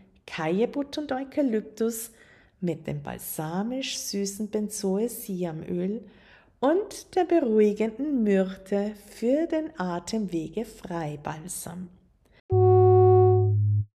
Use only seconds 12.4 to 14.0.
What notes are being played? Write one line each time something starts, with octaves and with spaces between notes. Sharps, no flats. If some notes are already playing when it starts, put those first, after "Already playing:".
G#2 F#4